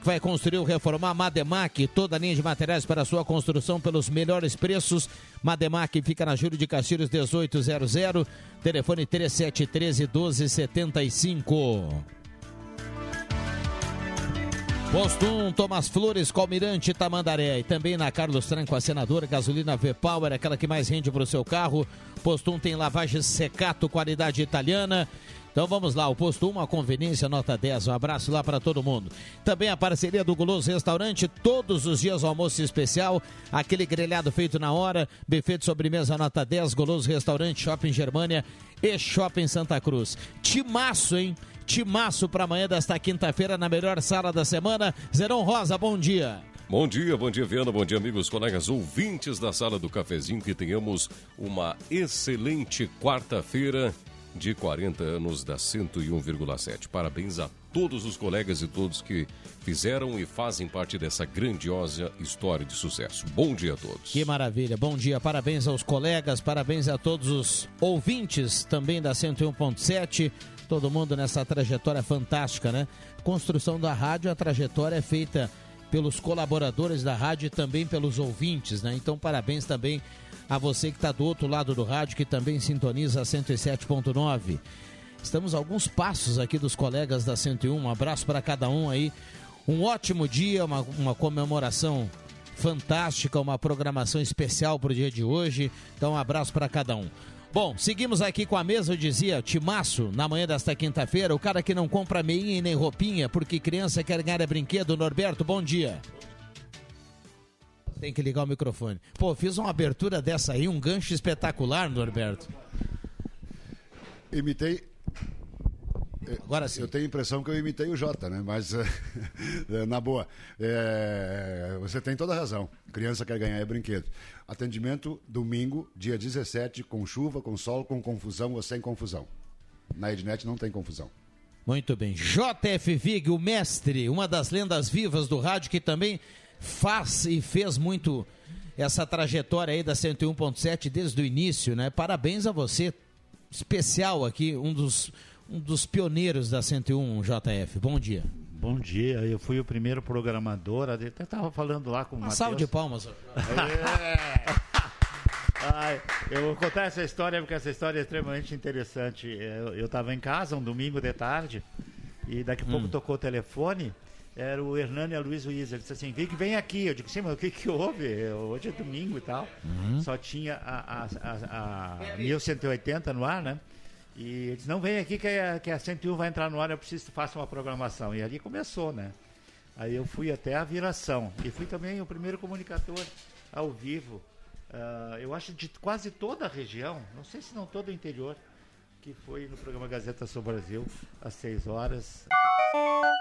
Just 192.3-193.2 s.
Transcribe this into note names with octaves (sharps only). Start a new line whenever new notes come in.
F#5 D6 F#6 C7
C#6 E6
D#5 D7
D4
C#6
F#5 F#6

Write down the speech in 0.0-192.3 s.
que vai construir ou reformar, Mademac, toda a linha de materiais para sua construção pelos melhores preços. Mademac fica na Júlio de Castilhos 1800, telefone 3713 1275. Posto 1, Tomás Flores, Calmirante, Tamandaré. E também na Carlos Tranco, a senadora, gasolina V-Power, aquela que mais rende para o seu carro. Posto 1 tem lavagem secato, qualidade italiana. Então vamos lá, o posto 1, a conveniência, nota 10. Um abraço lá para todo mundo. Também a parceria do Guloso Restaurante, todos os dias o almoço especial, aquele grelhado feito na hora, buffet de sobremesa, nota 10, Guloso Restaurante, Shopping Germânia e Shopping Santa Cruz. Timaço, hein? Timaço para amanhã desta quinta-feira na melhor sala da semana. Zerão Rosa, bom dia. Bom dia, bom dia, Viana, bom dia, amigos, colegas ouvintes da sala do cafezinho. Que tenhamos uma excelente quarta-feira de 40 anos da 101,7. Parabéns a todos os colegas e todos que fizeram e fazem parte dessa grandiosa história de sucesso. Bom dia a todos. Que maravilha, bom dia, parabéns aos colegas, parabéns a todos os ouvintes também da 101.7 todo mundo nessa trajetória fantástica, né? Construção da rádio, a trajetória é feita pelos colaboradores da rádio e também pelos ouvintes, né? Então, parabéns também a você que está do outro lado do rádio, que também sintoniza a 107.9. Estamos a alguns passos aqui dos colegas da 101. Um abraço para cada um aí. Um ótimo dia, uma, uma comemoração fantástica, uma programação especial para o dia de hoje. Então, um abraço para cada um. Bom, seguimos aqui com a mesa, eu dizia, Timaço, na manhã desta quinta-feira, o cara que não compra meinha e nem roupinha, porque criança quer ganhar é brinquedo. Norberto, bom dia. Tem que ligar o microfone. Pô, fiz uma abertura dessa aí, um gancho espetacular, Norberto. Imitei Agora sim. Eu tenho a impressão que eu imitei o Jota, né? Mas, na boa, é, você tem toda a razão. Criança quer ganhar é brinquedo. Atendimento domingo, dia 17, com chuva, com sol, com confusão ou sem confusão. Na Ednet não tem confusão. Muito bem. JF Vig, o mestre, uma das lendas vivas do rádio que também faz e fez muito essa trajetória aí da 101.7 desde o início, né? Parabéns a você, especial aqui, um dos, um dos pioneiros da 101 JF. Bom dia. Bom dia, eu fui o primeiro programador, até estava falando lá com o Matheus. Salve de palmas. É. Ai, eu vou contar essa história porque essa história é extremamente interessante. Eu estava em casa um domingo de tarde e daqui a pouco hum. tocou o telefone. Era o Hernani Luiz Luiz. Ele disse assim: Vic, vem aqui. Eu digo, sim, mas o que, que houve? Hoje é domingo e tal. Uhum. Só tinha a, a, a, a 1180 no ar, né? E ele disse: não, vem aqui que a, que a 101 vai entrar no ar. Eu preciso que faça uma programação. E ali começou, né? Aí eu fui até a viração. E fui também o primeiro comunicador ao vivo Uh, eu acho de quase toda a região, não sei se não todo o interior, que foi no programa Gazeta Sul Brasil, às 6 horas,